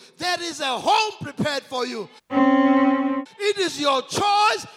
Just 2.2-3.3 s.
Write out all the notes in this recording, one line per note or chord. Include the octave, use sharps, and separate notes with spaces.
C4 C#4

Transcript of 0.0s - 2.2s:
There is a home prepared for you.